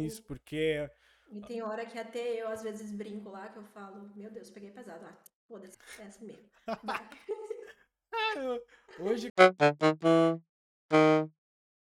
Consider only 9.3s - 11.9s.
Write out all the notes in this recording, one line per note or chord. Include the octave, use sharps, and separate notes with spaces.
F#3
D3
D#3
E3
D#3